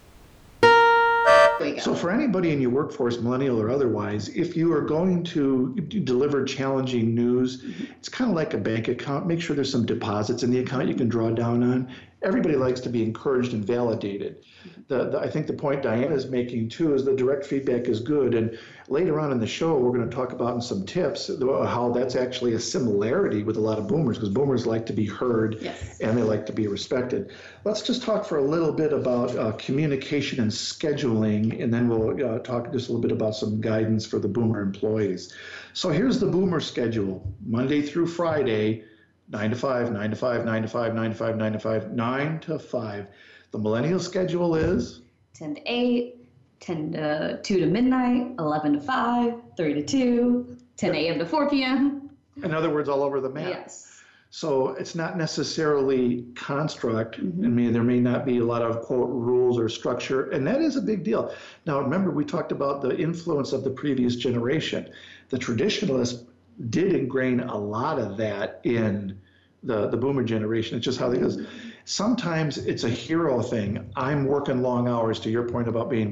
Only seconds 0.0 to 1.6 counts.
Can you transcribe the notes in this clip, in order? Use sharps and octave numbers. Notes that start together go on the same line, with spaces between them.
A#4
D5 E5 G6